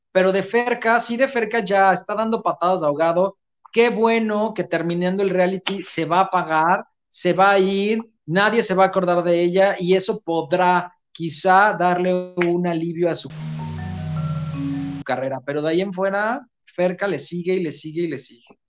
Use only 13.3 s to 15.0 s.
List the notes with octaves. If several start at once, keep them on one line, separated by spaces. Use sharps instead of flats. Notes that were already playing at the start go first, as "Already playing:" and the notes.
Already playing: D#3
A#3
F#2
F#3
D#3
C#3
C#3
C#4
F#3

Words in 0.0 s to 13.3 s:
Pero de Ferca, sí de Ferca ya está dando patadas de ahogado. Qué bueno que terminando el reality se va a pagar, se va a ir, nadie se va a acordar de ella y eso podrá quizá darle un alivio a su